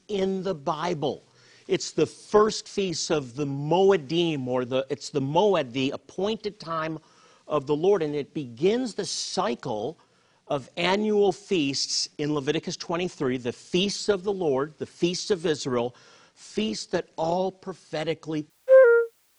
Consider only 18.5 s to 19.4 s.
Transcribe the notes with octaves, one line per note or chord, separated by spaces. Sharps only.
C5
A#4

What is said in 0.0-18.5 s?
in the Bible. It's the first feast of the Moedim, or the it's the Moed, the appointed time of the Lord, and it begins the cycle of annual feasts in Leviticus 23, the feasts of the Lord, the feasts of Israel, feasts that all prophetically